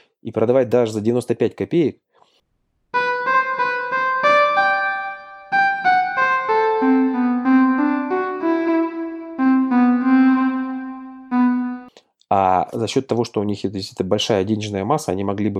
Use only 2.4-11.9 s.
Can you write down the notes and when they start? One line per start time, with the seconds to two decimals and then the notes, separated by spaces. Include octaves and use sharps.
2.94 B4
3.27 C5
3.59 B4
3.92 C5
4.23 D5
4.56 G5
5.52 G5
5.84 F#5
6.17 C5
6.49 A4
6.82 C4
7.14 B3
7.45 C4
7.78 D4
8.11 F#4
8.42 E4
9.39 C4
9.71 B3
10.03 C4
11.32 B3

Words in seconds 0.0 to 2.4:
и продавать даже за 95 копеек,